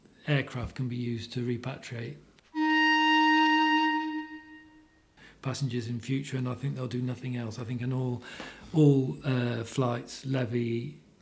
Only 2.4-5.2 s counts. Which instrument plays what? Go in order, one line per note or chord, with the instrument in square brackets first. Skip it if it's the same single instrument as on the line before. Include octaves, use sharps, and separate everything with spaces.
[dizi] D#4 [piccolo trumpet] A#5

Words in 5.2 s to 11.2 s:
passengers in future, and I think they'll do nothing else. I think an all all uh, flights levy